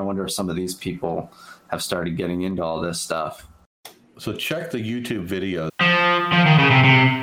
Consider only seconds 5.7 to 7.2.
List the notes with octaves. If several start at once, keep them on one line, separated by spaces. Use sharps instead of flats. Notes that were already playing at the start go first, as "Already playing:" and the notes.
F3
F3
D#3
C#3
C3
C3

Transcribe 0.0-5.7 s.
wonder if some of these people have started getting into all this stuff. So check the YouTube video